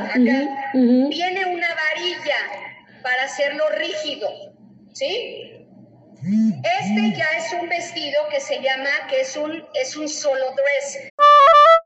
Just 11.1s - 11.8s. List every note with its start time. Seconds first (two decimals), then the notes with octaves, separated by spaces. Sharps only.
11.21 D5
11.39 C#5
11.47 E5
11.53 D5
11.66 E5